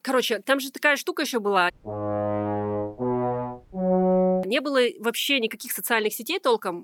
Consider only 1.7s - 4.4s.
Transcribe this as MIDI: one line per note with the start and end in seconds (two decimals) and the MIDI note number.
1.87 2.87 44
2.99 3.51 47
3.75 4.41 54